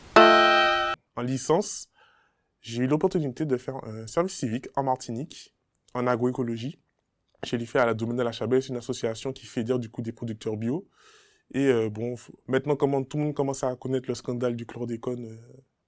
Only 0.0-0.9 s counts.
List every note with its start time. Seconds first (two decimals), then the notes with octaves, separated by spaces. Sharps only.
0.16 A3 F4 D#5 G5 E6 F#6 E7